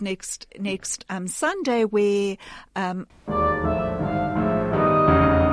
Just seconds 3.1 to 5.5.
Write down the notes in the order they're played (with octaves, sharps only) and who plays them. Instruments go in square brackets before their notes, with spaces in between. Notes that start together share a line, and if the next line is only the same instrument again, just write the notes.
[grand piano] E1 D#2 D#3 G#3 [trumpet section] D5
[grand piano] A#1 A2 F3 A3 [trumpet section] E5
[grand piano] G#1 G2 D3 [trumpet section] F5
[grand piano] A#1 A2 F3 G#3 [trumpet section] E5
[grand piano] G2 D#3 G3 B3 [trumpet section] D#5
[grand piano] F1 E2 C#3 E3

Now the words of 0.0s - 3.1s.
next, next, um, Sunday where, um,